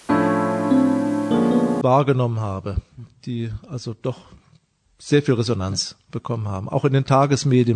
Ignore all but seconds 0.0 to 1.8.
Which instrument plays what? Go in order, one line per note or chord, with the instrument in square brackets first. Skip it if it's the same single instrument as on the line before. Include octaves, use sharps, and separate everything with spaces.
[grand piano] A2 F3 A3 C#4 E4 [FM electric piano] D4
[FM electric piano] C4
[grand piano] D3 F3 G#3 C#4 [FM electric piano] A#3
[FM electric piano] B3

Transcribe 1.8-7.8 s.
wahrgenommen habe, die also doch sehr viel Resonanz bekommen haben. Auch in den Tagesmedien,